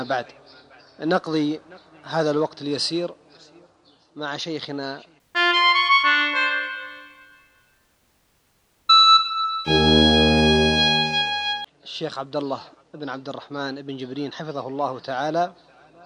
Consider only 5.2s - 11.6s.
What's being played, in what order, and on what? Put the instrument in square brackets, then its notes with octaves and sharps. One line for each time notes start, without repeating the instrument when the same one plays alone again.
[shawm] F4
C6
C#6
C#6
D4
C5
[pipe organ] E6
[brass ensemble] D#2 [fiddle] G#5